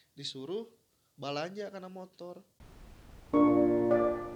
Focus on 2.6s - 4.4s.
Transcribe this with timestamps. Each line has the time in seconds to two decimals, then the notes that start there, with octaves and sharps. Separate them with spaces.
3.33 A#2 D4 A#4 C#6
3.91 D5